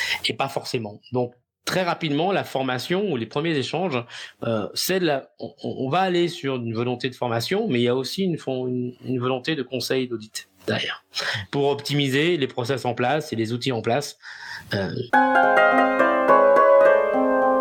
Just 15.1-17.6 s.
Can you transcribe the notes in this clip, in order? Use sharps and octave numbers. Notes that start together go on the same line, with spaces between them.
C4 F#5 G#5
F5 G5
G#3
D#5 F5
C4
D#5 F5
E4 C5 D5
G#3 B4 C#5
G#3 B4 C#5
A3 C5 D5 D#5
C4
C4